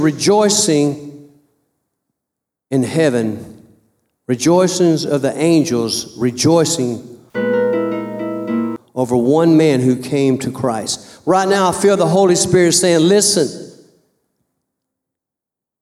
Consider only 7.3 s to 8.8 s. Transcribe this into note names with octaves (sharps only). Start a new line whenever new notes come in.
A#2 G#3 B3 B4
A#4
E4
D#4
E4
A#2 A#3 E4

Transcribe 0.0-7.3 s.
rejoicing in heaven, rejoicings of the angels rejoicing